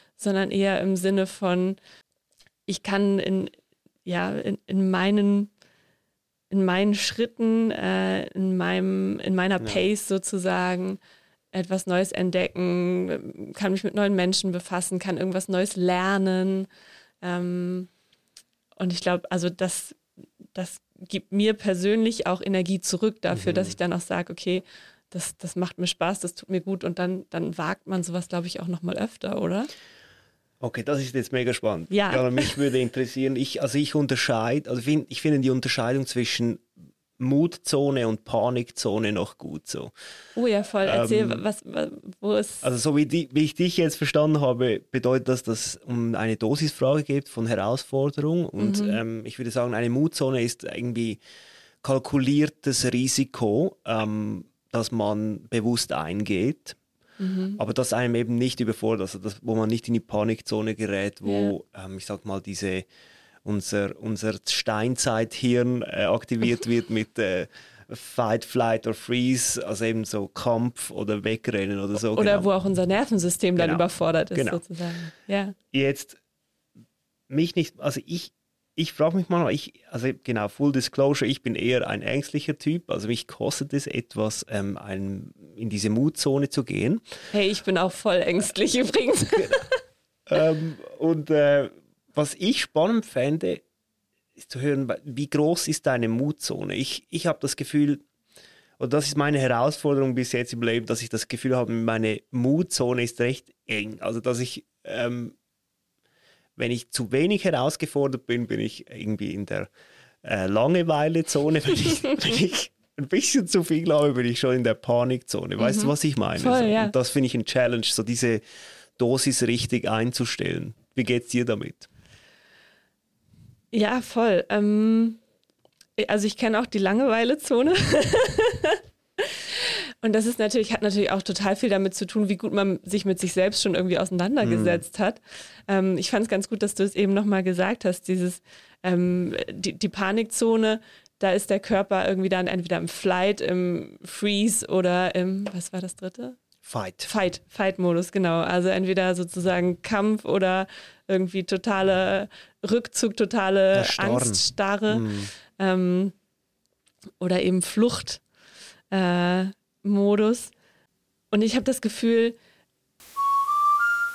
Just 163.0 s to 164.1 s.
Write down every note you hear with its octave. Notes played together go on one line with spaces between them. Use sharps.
C#6
D6
F6